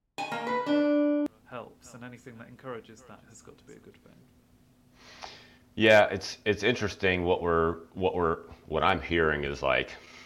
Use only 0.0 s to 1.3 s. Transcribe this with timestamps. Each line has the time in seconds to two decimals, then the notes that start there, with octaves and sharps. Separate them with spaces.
0.18 G#5
0.32 A#3
0.47 B4
0.66 D4